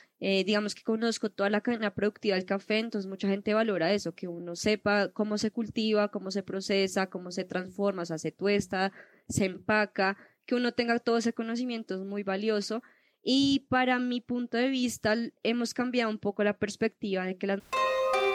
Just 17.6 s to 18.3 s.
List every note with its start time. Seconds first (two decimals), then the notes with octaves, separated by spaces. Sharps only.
17.73 C5 D#5
18.13 G4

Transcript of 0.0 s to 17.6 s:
eh, digamos que conozco toda la cadena productiva del café, entonces mucha gente valora eso, que uno sepa cómo se cultiva, cómo se procesa, cómo se transforma, o sea, se tuesta, se empaca, que uno tenga todo ese conocimiento es muy valioso. Y para mi punto de vista, hemos cambiado un poco la perspectiva de que las